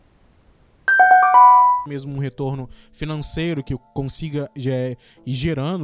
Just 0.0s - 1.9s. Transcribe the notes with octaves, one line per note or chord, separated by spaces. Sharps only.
G6
F#5
F#5
D6
B5